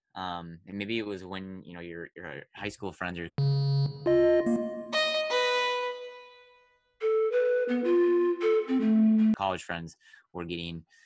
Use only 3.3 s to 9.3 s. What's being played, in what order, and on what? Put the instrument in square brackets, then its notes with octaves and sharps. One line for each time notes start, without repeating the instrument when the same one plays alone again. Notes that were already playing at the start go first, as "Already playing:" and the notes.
[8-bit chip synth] C#3
F4 D#5
A#3
[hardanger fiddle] D#5
B4
[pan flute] A4
B4
B3
F4
A4
C4
A3
A3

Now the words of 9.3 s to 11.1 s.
college friends were getting